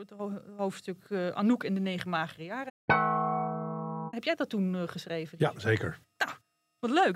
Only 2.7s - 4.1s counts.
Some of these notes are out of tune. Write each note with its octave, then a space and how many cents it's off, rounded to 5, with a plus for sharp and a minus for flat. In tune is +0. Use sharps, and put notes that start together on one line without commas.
E3 -40 A3 -15 F#5 +15